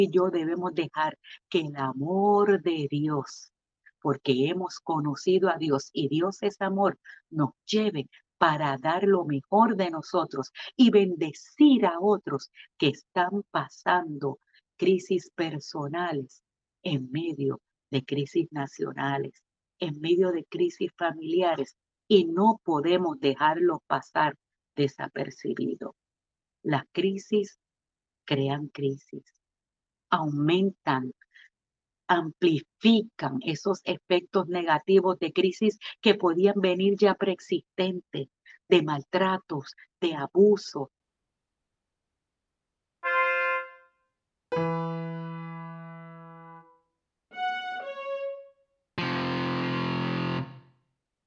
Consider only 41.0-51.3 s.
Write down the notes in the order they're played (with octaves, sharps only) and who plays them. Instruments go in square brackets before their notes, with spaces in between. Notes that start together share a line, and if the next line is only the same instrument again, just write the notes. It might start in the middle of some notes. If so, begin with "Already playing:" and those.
[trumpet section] F4 C5
[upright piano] E3 B4
[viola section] F#5
C#5
[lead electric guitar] C3 F3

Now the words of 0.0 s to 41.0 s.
y yo debemos dejar que el amor de Dios, porque hemos conocido a Dios y Dios es amor, nos lleve para dar lo mejor de nosotros y bendecir a otros que están pasando crisis personales en medio de crisis nacionales, en medio de crisis familiares y no podemos dejarlo pasar desapercibido. Las crisis crean crisis, aumentan, amplifican esos efectos negativos de crisis que podían venir ya preexistentes, de maltratos, de abuso,